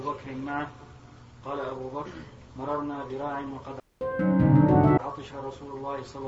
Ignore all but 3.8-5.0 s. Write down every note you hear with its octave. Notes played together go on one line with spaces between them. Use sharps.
C5
F#3 C#4 D#4
B2 D3 D#3 G3 C#4 D#4
F#3 D4
G#2 B2 F#4
F#4 E5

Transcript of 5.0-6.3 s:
عطش رسول الله صلى